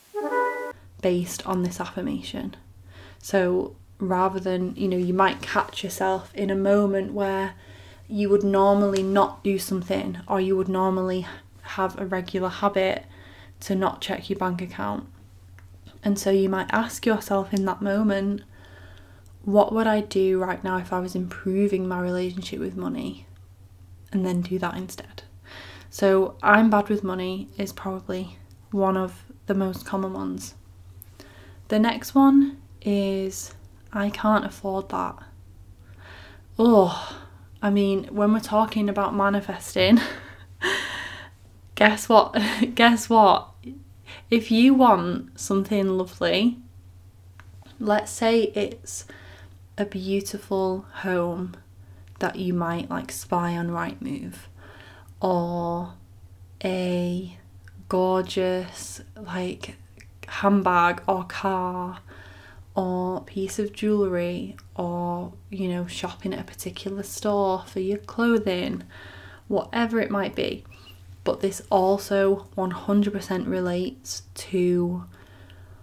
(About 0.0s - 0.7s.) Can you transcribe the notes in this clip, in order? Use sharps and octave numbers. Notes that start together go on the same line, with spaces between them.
G#4
D4
B4